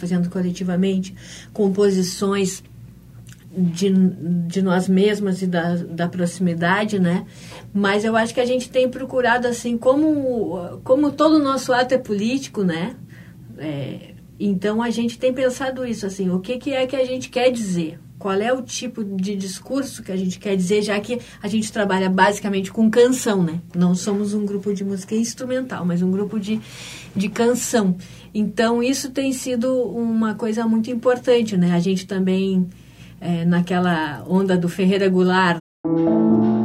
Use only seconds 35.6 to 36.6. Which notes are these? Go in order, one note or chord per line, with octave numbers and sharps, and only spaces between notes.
E3
A3
A#2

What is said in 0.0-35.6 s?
fazendo coletivamente, composições de, de nós mesmas e da, da proximidade, né? Mas eu acho que a gente tem procurado, assim, como, como todo o nosso ato é político, né? É, então a gente tem pensado isso, assim, o que, que é que a gente quer dizer? Qual é o tipo de discurso que a gente quer dizer, já que a gente trabalha basicamente com canção, né? Não somos um grupo de música instrumental, mas um grupo de, de canção. Então isso tem sido uma coisa muito importante, né? A gente também, é, naquela onda do Ferreira Goulart,